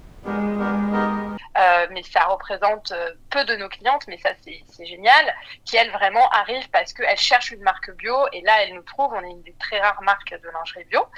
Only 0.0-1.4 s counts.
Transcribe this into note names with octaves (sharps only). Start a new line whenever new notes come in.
G#3 B3 D4 G4 A#4
G#3 B3 D4 G4 A#4
B3 D#4 G4 A#4 D#5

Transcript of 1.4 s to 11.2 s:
euh, mais ça représente euh, peu de nos clientes, mais ça c'est génial, qui elle vraiment arrive parce qu'elle cherche une marque bio et là elle nous trouve. On est une des très rares marques de lingerie bio.